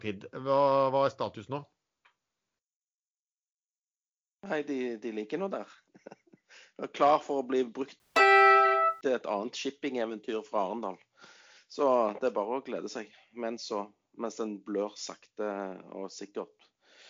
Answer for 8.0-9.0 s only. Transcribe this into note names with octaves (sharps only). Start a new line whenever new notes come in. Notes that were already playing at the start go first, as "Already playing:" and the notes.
G4 E5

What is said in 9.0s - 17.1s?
til et annet shippingeventyr fra Arendal. Så det er bare å glede seg. Mens, så, mens den blør sakte og sikkert